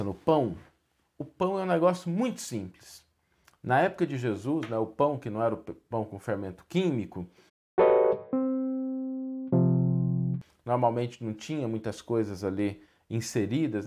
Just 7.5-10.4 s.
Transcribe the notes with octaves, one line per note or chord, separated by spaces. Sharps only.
F#4 G4 A4 B4 C#5 D#5
C4
C3 F3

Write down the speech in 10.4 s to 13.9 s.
normalmente não tinha muitas coisas ali inseridas,